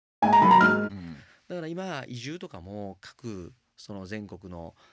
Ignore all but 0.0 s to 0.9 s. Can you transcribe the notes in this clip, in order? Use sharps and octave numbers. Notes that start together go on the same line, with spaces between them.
G#2 G#5
A#5
D#3 F#3 B5
A#5
G#2 F6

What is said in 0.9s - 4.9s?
うん。だから今移住とかも各その全国の